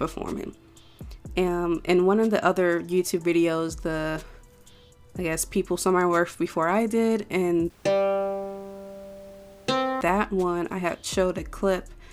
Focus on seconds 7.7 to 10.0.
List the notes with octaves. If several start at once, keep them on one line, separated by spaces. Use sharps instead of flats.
G3
C4